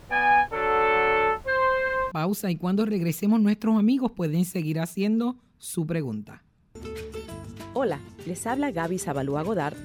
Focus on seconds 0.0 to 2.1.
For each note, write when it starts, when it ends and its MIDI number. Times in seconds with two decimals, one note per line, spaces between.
0.10 0.41 59
0.10 0.41 74
0.10 0.41 80
0.52 1.31 50
0.52 1.31 54
0.52 1.31 69
1.46 2.06 72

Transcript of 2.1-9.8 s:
pausa y cuando regresemos nuestros amigos pueden seguir haciendo su pregunta. Hola, les habla Gaby Zabalúa Godard